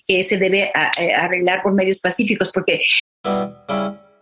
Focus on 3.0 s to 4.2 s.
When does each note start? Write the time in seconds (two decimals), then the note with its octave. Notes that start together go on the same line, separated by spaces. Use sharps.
3.25 B2 G3 B3 E4
3.69 C#3 G3 C#4 E4